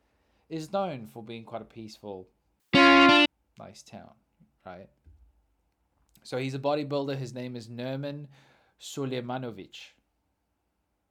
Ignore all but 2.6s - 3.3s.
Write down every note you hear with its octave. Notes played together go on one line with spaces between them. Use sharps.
C#4 F4
D4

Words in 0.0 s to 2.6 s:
is known for being quite a peaceful,